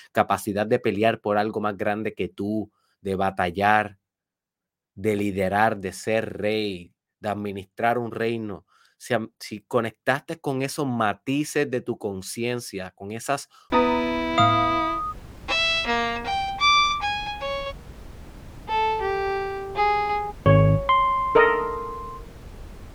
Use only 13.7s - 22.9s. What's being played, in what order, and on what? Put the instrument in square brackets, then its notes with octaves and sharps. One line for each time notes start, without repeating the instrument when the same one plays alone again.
[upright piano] B3 [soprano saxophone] E4 [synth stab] A#5 D#6 A6
[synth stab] A2 F5 [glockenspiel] D#6
[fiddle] E5
A#3
G5
D6
G#5
C#5
[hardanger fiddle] A4
G4
G#4
[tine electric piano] G#1 [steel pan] C#5
[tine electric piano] C6
[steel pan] A4 A#4 D#5